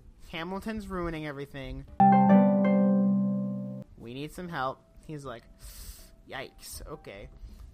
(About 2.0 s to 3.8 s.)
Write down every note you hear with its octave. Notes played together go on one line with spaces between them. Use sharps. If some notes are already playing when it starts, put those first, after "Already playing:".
Already playing: C3 G3 G5 A5
C5
C3 G3 B3 D5
C5